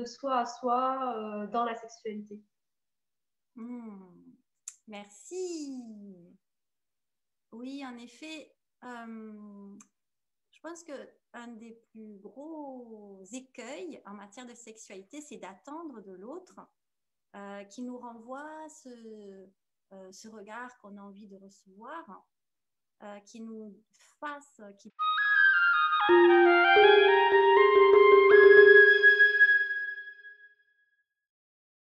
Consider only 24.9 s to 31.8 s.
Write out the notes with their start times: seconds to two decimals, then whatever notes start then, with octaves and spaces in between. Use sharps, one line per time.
24.99 D#6
25.18 G#6
25.36 G6
25.54 F6
25.73 D#6
25.91 D#6
26.00 G#5
26.09 F4 A#5
26.24 G#5
26.28 G5
26.46 F5
26.64 G5
26.76 G#4
26.82 G4 G#5
27.08 A#5
27.32 G4 A#5
27.57 G#4 C6
27.75 G4
27.93 G#4 C6
28.12 G4
28.30 G#4 G#6
28.43 G4
28.57 G#4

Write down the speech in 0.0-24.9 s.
soi à soi dans la sexualité? Hmm. Merci. Oui, en effet, je pense que un des plus gros écueils en matière de sexualité, c'est d'attendre de l'autre euh, qui nous renvoie ce, euh, ce regard qu'on a envie de recevoir, euh, qui nous fasse, qui